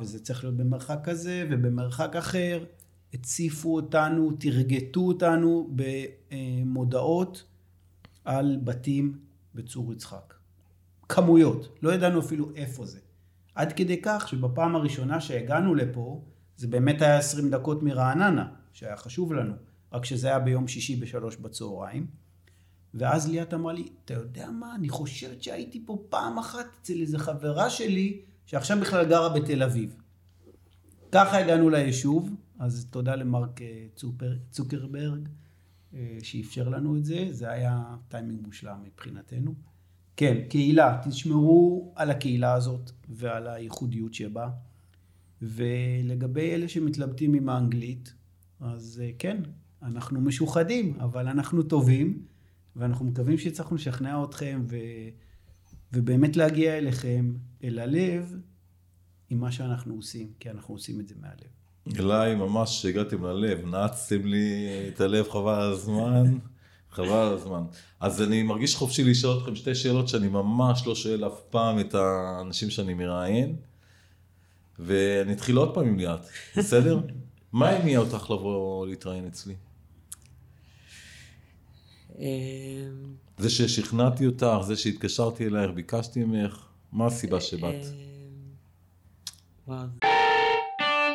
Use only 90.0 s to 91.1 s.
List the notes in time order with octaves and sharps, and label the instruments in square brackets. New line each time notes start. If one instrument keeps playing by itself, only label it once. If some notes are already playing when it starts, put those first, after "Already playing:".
[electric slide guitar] A4 A#4 [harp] G5
[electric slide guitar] D4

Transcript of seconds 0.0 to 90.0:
וזה צריך להיות במרחק כזה ובמרחק אחר, הציפו אותנו, תרגטו אותנו במודעות על בתים בצור יצחק. כמויות, לא ידענו אפילו איפה זה. עד כדי כך שבפעם הראשונה שהגענו לפה, זה באמת היה 20 דקות מרעננה, שהיה חשוב לנו, רק שזה היה ביום שישי בשלוש בצהריים. ואז ליאת אמרה לי, אתה יודע מה, אני חושבת שהייתי פה פעם אחת אצל איזה חברה שלי, שעכשיו בכלל גרה בתל אביב. ככה הגענו ליישוב, אז תודה למרק אה, צופר, צוקרברג, אה, שאפשר לנו את זה, זה היה טיימינג מושלם מבחינתנו. כן, קהילה, תשמרו על הקהילה הזאת ועל הייחודיות שבה. ולגבי אלה שמתלבטים עם האנגלית, אז אה, כן, אנחנו משוחדים, אבל אנחנו טובים, ואנחנו מקווים שהצלחנו לשכנע אתכם ו... ובאמת להגיע אליכם, אל הלב, עם מה שאנחנו עושים, כי אנחנו עושים את זה מהלב. אליי ממש הגעתם ללב, נעצתם לי את הלב חבל על הזמן. חבל על הזמן. אז אני מרגיש חופשי לשאול אתכם שתי שאלות שאני ממש לא שואל אף פעם את האנשים שאני מראיין. ואני אתחיל עוד פעם עם ליאת, בסדר? מה הניע אותך לבוא להתראיין אצלי? אמ, זה ששכנעתי אותך, זה שהתקשרתי אלייך, ביקשתי ממך, מה הסיבה שבאת? אמ,